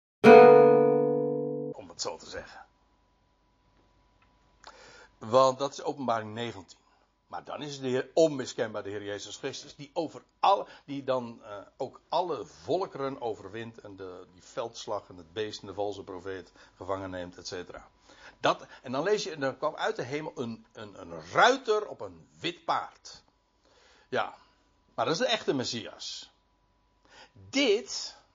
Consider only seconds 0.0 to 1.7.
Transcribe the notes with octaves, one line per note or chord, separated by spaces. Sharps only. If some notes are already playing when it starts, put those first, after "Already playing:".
D3 A#3 B3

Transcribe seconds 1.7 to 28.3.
om het zo te zeggen. Want dat is openbaring 19. Maar dan is de heer, onmiskenbaar de Heer Jezus Christus, die, over die dan uh, ook alle volkeren overwint en de, die veldslag en het beest en de valse profeet gevangen neemt, et cetera. Dat, en dan lees je, en kwam uit de hemel een, een, een ruiter op een wit paard. Ja, maar dat is de echte Messias. Dit